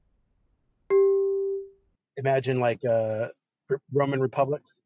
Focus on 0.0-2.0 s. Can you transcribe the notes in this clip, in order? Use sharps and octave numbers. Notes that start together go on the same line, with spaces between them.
G4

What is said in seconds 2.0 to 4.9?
imagine like a Roman Republic,